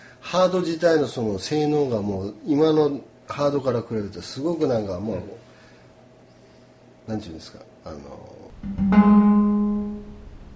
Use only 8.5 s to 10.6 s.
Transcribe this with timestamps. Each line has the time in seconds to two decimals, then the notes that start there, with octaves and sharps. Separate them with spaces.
8.63 G3
8.78 G3
8.92 G#3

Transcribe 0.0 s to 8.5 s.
ハード自体のその性能がもう今のハードから比べてすごくなんかもう、なんていうんですかあの